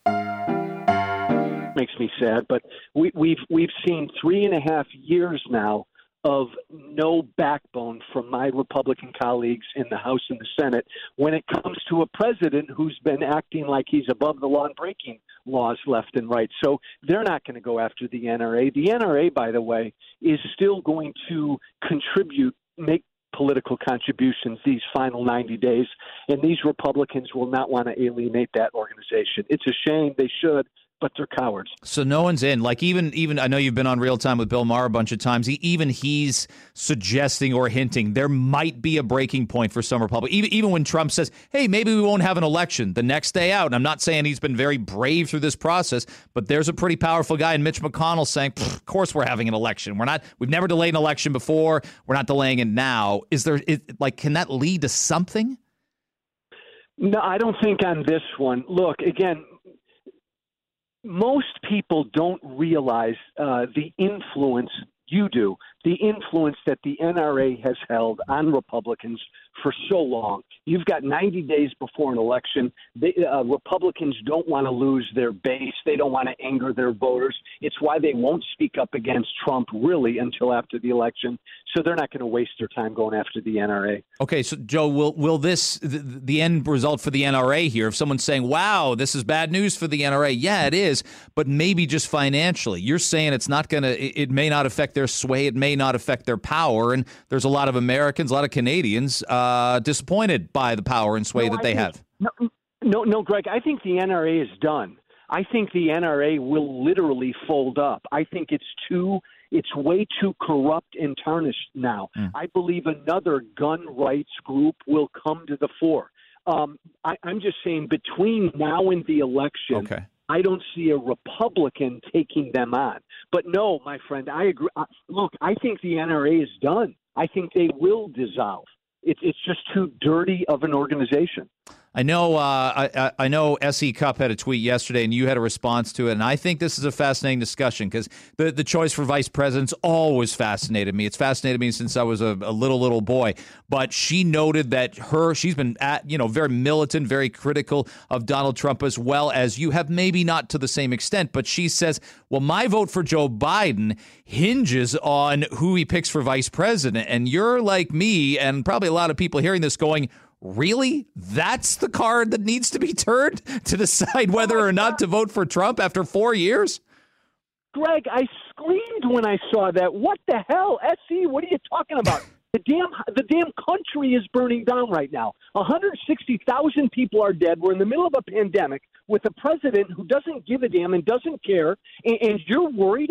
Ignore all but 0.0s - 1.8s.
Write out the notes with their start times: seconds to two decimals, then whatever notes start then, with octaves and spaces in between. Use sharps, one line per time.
0.06 G#2 F5
0.47 E3 G3
0.88 G2 F5
1.29 D#3 G3 A#3 D4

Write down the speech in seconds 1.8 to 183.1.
makes me sad, but we, we've we've seen three and a half years now of no backbone from my Republican colleagues in the House and the Senate when it comes to a president who's been acting like he's above the law and breaking laws left and right. So they're not going to go after the NRA. The NRA, by the way, is still going to contribute, make political contributions these final 90 days, and these Republicans will not want to alienate that organization. It's a shame. They should but they're cowards. So no one's in. Like even even I know you've been on real time with Bill Maher a bunch of times. He, even he's suggesting or hinting there might be a breaking point for some Republicans. Even even when Trump says, "Hey, maybe we won't have an election the next day out." And I'm not saying he's been very brave through this process, but there's a pretty powerful guy in Mitch McConnell saying, "Of course we're having an election. We're not. We've never delayed an election before. We're not delaying it now." Is there is, like can that lead to something? No, I don't think on this one. Look, again, most people don't realize uh, the influence you do, the influence that the NRA has held on Republicans for so long. You've got 90 days before an election. They, uh, Republicans don't want to lose their base. They don't want to anger their voters. It's why they won't speak up against Trump really until after the election. So they're not going to waste their time going after the NRA. Okay, so Joe, will will this the, the end result for the NRA here? If someone's saying, "Wow, this is bad news for the NRA," yeah, it is, but maybe just financially. You're saying it's not going to. It may not affect their sway. It may not affect their power. And there's a lot of Americans, a lot of Canadians uh, disappointed by the power and sway no, that they think, have. No, no, no, Greg. I think the NRA is done. I think the NRA will literally fold up. I think it's too it's way too corrupt and tarnished now. Mm. I believe another gun rights group will come to the fore. Um, I, I'm just saying between now and the election, okay. I don't see a Republican taking them on. But no, my friend, I agree. Uh, look, I think the NRA is done. I think they will dissolve. It's it's just too dirty of an organization. I know, uh, I, I know. S.E. Cupp had a tweet yesterday, and you had a response to it. And I think this is a fascinating discussion because the the choice for vice president's always fascinated me. It's fascinated me since I was a, a, little little boy. But she noted that her she's been at you know very militant, very critical of Donald Trump as well as you have. Maybe not to the same extent, but she says, "Well, my vote for Joe Biden hinges on who he picks for vice president." And you're like me, and probably a lot of people hearing this going Really? That's the card that needs to be turned to decide whether or not to vote for Trump after four years? Greg, I screamed when I saw that. What the hell? SE, what are you talking about? The damn the damn country is burning down right now. 160,000 people are dead. We're in the middle of a pandemic with a president who doesn't give a damn and doesn't care. And, and you're worried